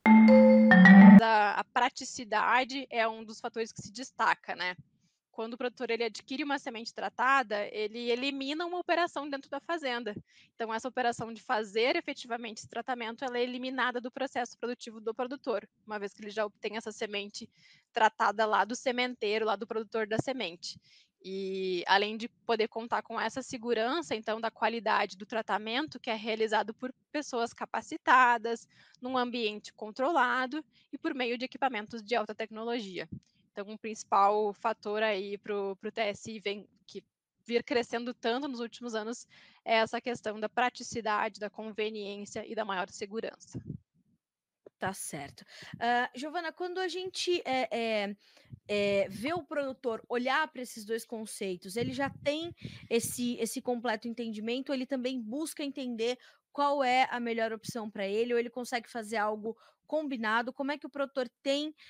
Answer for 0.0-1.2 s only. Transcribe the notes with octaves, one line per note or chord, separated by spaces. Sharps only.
A3
C5
F#3
G3
A3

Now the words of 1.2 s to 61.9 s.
a, a praticidade é um dos fatores que se destaca, né? Quando o produtor ele adquire uma semente tratada, ele elimina uma operação dentro da fazenda. Então, essa operação de fazer efetivamente esse tratamento, ela é eliminada do processo produtivo do produtor, uma vez que ele já obtém essa semente tratada lá do sementeiro, lá do produtor da semente. E além de poder contar com essa segurança, então, da qualidade do tratamento, que é realizado por pessoas capacitadas, num ambiente controlado e por meio de equipamentos de alta tecnologia. Então, um principal fator aí para o TSI vem, que vir crescendo tanto nos últimos anos é essa questão da praticidade, da conveniência e da maior segurança. Tá certo. Uh, Giovana, quando a gente é, é, é, vê o produtor olhar para esses dois conceitos, ele já tem esse, esse completo entendimento, ele também busca entender qual é a melhor opção para ele, ou ele consegue fazer algo combinado? Como é que o produtor tem